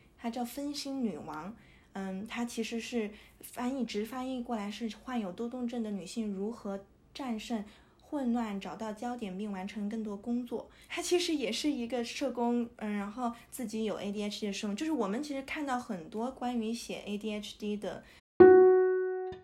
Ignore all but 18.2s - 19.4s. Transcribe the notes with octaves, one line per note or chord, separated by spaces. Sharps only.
F#4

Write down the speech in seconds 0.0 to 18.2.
它叫《分心女王》，嗯，它其实是翻译直翻译过来是患有多动症的女性如何战胜。混乱，找到焦点并完成更多工作。他其实也是一个社工，嗯，然后自己有 ADHD 的生，就是我们其实看到很多关于写 ADHD 的